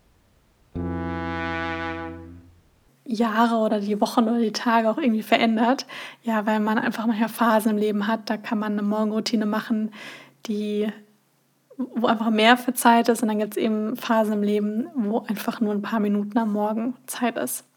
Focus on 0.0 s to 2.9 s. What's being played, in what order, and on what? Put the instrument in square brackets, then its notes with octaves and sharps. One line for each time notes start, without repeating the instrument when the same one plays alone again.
[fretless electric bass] F2 [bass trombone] E3